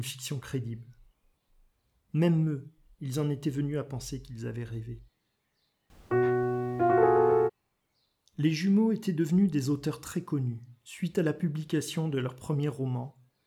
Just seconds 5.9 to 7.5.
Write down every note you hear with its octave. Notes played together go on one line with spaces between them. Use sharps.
B2 F#4
F4
F#4
A4
G#4
A4
A4